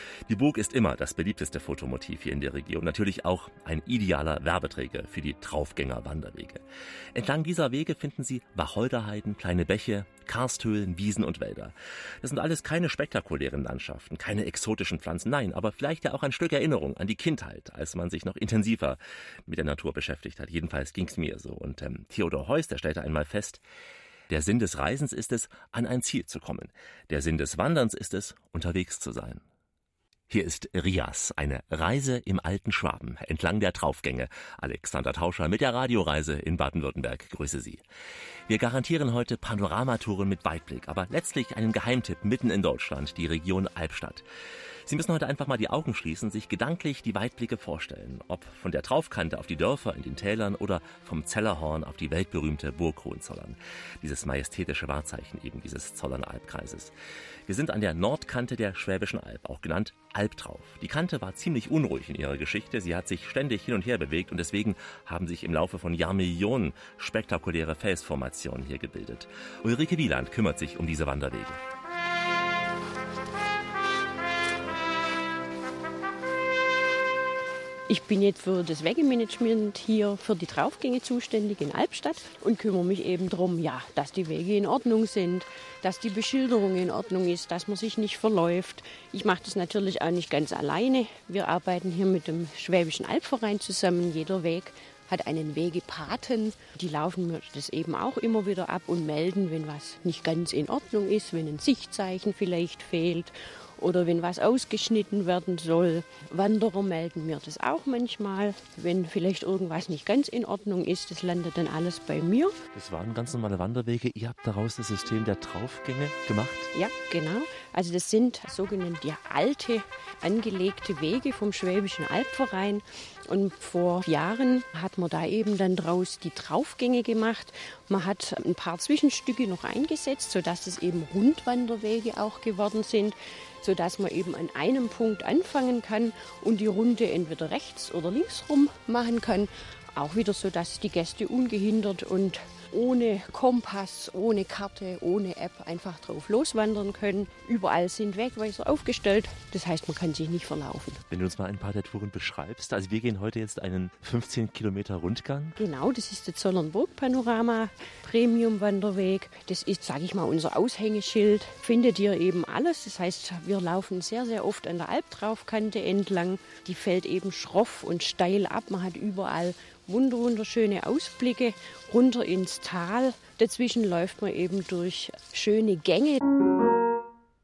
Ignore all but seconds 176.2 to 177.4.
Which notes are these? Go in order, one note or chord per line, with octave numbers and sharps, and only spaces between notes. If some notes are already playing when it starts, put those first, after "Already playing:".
C#4
F#3
A#3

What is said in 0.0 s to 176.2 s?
Die Burg ist immer das beliebteste Fotomotiv hier in der Region, natürlich auch ein idealer Werbeträger für die Traufgänger-Wanderwege. Entlang dieser Wege finden Sie Wacholderheiden, kleine Bäche, Karsthöhlen, Wiesen und Wälder. Das sind alles keine spektakulären Landschaften, keine exotischen Pflanzen, nein, aber vielleicht ja auch ein Stück Erinnerung an die Kindheit, als man sich noch intensiver mit der Natur beschäftigt hat. Jedenfalls ging's mir so. Und ähm, Theodor Heuss, der stellte einmal fest, der Sinn des Reisens ist es, an ein Ziel zu kommen. Der Sinn des Wanderns ist es, unterwegs zu sein. Hier ist Rias, eine Reise im alten Schwaben, entlang der Traufgänge. Alexander Tauscher mit der Radioreise in Baden-Württemberg. Grüße Sie. Wir garantieren heute Panoramatouren mit Weitblick, aber letztlich einen Geheimtipp mitten in Deutschland, die Region Albstadt. Sie müssen heute einfach mal die Augen schließen, sich gedanklich die Weitblicke vorstellen, ob von der Traufkante auf die Dörfer in den Tälern oder vom Zellerhorn auf die weltberühmte Burg Hohenzollern. Dieses majestätische Wahrzeichen eben dieses Zollern-Albkreises. Wir sind an der Nordkante der Schwäbischen Alb, auch genannt Albtrauf. Die Kante war ziemlich unruhig in ihrer Geschichte, sie hat sich ständig hin und her bewegt und deswegen haben sich im Laufe von Jahrmillionen spektakuläre Felsformationen hier gebildet. Ulrike Wieland kümmert sich um diese Wanderwege. Ich bin jetzt für das Wegemanagement hier für die Draufgänge zuständig in Albstadt und kümmere mich eben darum, ja, dass die Wege in Ordnung sind, dass die Beschilderung in Ordnung ist, dass man sich nicht verläuft. Ich mache das natürlich auch nicht ganz alleine. Wir arbeiten hier mit dem Schwäbischen Albverein zusammen. Jeder Weg hat einen Wegepaten. Die laufen mir das eben auch immer wieder ab und melden, wenn was nicht ganz in Ordnung ist, wenn ein Sichtzeichen vielleicht fehlt oder wenn was ausgeschnitten werden soll. Wanderer melden mir das auch manchmal. Wenn vielleicht irgendwas nicht ganz in Ordnung ist, das landet dann alles bei mir. Das waren ganz normale Wanderwege. Ihr habt daraus das System der Traufgänge gemacht? Ja, genau. Also das sind sogenannte alte angelegte Wege vom Schwäbischen Albverein. Und vor Jahren hat man da eben dann draus die Traufgänge gemacht. Man hat ein paar Zwischenstücke noch eingesetzt, sodass es eben Rundwanderwege auch geworden sind, sodass man eben an einem Punkt anfangen kann und die Runde entweder rechts oder links rum machen kann. Auch wieder so, dass die Gäste ungehindert und ohne Kompass, ohne Karte, ohne App einfach drauf loswandern können. Überall sind Wegweiser aufgestellt. Das heißt, man kann sich nicht verlaufen. Wenn du uns mal ein paar der Touren beschreibst. Also wir gehen heute jetzt einen 15 Kilometer Rundgang. Genau, das ist der Zollernburg Panorama Premium Wanderweg. Das ist, sage ich mal, unser Aushängeschild. Findet ihr eben alles. Das heißt, wir laufen sehr, sehr oft an der Albtraufkante entlang. Die fällt eben schroff und steil ab. Man hat überall wunderschöne Ausblicke runter ins Tal. Dazwischen läuft man eben durch schöne Gänge.